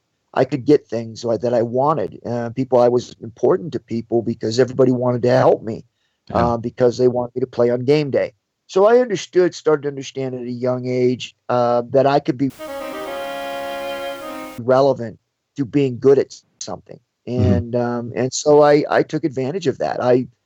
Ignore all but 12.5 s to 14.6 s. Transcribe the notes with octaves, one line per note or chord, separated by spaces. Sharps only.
D#4
C#4
C4 D#4
D#4 G4
C#4 F4
C4 D#4